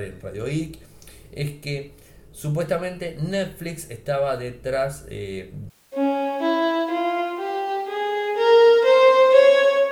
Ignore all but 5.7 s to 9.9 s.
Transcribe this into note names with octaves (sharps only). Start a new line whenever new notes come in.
C#4
E4
F4
G4
G#4
A#4
C5
C#5